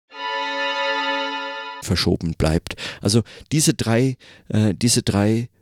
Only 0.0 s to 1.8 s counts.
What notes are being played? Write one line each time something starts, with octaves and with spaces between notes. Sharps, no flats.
C#4 A4 B5 D#6 F6 A6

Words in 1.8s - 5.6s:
verschoben bleibt. Also diese drei, äh, diese drei